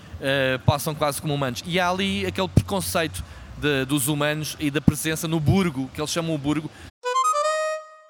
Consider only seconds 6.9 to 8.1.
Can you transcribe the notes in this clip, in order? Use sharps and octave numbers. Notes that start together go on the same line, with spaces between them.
B4
C6
D#6
D5
D#5